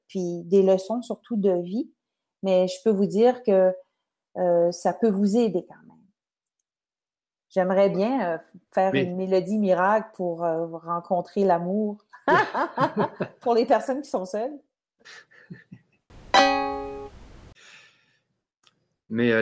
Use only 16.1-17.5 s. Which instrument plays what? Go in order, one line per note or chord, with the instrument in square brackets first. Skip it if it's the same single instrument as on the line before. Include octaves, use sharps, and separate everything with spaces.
[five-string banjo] C#4 G#4 A4 G5 B5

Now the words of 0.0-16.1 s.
puis des leçons surtout de vie mais je peux vous dire que euh, ça peut vous aider quand même. J'aimerais bien euh, faire une mélodie miracle pour euh, rencontrer l'amour pour les personnes qui sont seules.